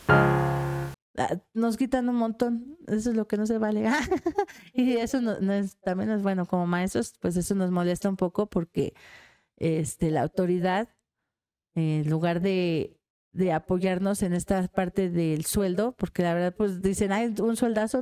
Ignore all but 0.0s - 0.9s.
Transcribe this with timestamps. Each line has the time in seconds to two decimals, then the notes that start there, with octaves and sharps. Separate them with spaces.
0.09 C#2 F3 G#3 F6